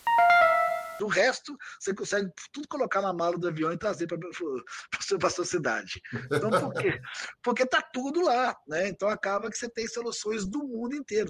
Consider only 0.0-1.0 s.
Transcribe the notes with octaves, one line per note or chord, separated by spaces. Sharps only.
A#5
F5
F5
E5